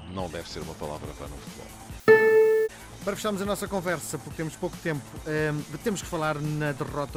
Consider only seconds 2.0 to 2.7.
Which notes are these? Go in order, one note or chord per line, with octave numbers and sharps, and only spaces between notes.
A4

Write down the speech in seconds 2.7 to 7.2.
Para fecharmos a nossa conversa, porque temos pouco tempo, ehm, temos que falar na derrota